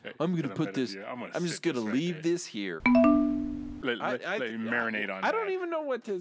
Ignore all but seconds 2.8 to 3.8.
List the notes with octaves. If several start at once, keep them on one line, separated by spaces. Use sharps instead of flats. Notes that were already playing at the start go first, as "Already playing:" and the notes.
B3
E5
D4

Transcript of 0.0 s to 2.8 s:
I'm gonna put better this. I'm, gonna just gonna this right leave this here.